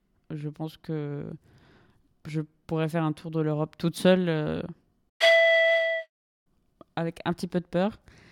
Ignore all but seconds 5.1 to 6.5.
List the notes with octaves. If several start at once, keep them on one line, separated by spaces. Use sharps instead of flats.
E5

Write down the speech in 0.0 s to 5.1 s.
Je pense que je pourrais faire un tour de l'Europe toute seule euh,